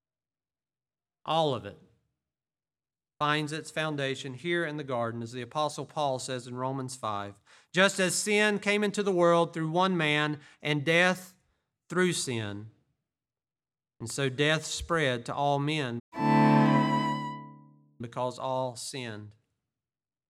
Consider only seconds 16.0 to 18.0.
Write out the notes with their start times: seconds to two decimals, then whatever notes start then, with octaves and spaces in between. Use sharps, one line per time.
16.17 D3 A3 C4 E4 A5
16.68 B5